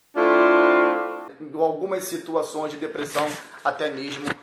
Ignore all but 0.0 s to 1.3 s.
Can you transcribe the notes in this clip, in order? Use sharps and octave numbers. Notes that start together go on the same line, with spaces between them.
A3 C4 D4 E4 F4